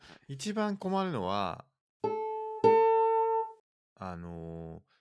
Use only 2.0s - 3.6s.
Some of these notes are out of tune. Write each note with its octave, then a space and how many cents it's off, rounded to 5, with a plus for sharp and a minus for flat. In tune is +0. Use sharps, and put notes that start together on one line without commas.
A4 -15
A4 +35